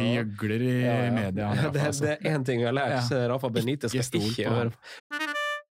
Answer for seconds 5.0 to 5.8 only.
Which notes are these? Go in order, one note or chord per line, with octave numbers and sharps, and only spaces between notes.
D4
D#4
D4
D5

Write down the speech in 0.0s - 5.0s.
Ja, han er gjøgler i Ja, ja. media. han, det, altså. det er én ting jeg har lært. Ja. Rafa Benitez skal Ikke ikke høre på.